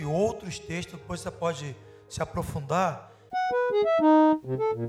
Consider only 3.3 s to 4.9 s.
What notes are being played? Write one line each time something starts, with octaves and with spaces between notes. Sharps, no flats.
F#5
B4
G#4
E5
D#4
C3
A4
A#2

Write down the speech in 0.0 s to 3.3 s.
outros textos, depois você pode se aprofundar,